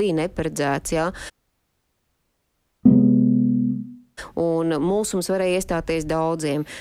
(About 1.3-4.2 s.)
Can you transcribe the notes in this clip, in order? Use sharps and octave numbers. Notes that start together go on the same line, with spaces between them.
C3 F#3 G#3 B3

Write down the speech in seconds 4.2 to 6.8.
un mūsums varēja iestāties daudziem.